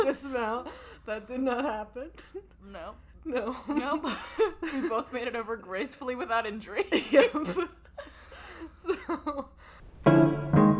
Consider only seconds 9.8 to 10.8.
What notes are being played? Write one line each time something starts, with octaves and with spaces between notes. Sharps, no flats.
D3 F3 A3 C#4 E4
D#2 D#3 G#3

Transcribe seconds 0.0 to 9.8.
dismount. That did not happen. No. No. Nope. we both made it over gracefully without injury. Yep. so